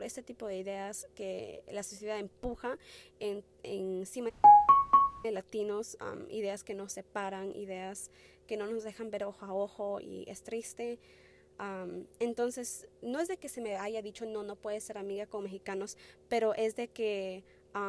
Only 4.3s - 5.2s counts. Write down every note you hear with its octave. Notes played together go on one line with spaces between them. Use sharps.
G#5
C#6
C#6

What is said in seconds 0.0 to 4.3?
este tipo de ideas que la sociedad empuja en, encima